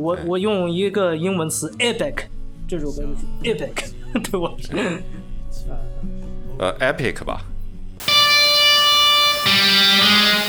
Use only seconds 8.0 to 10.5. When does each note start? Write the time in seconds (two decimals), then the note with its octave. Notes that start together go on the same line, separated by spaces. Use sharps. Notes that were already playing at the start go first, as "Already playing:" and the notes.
8.08 D5
9.46 G3
10.02 G#3